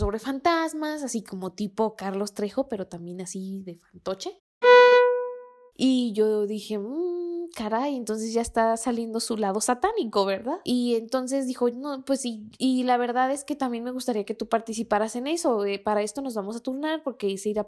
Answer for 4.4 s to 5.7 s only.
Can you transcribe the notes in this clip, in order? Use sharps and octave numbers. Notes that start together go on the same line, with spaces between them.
B4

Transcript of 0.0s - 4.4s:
sobre fantasmas, así como tipo Carlos Trejo, pero también así de fantoche.